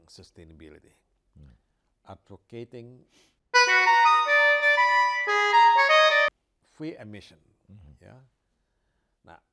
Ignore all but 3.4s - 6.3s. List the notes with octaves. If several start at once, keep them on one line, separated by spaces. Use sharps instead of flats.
B4
F#4
A#5
D#6
D5
D5
B5
G#4
A#5
C#5
D#5
D5